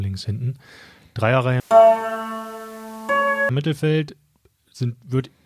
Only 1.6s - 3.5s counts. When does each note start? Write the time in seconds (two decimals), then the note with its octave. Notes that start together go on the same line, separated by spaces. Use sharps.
1.71 A3
3.09 C#5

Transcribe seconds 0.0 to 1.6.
links hinten. Dreierreihe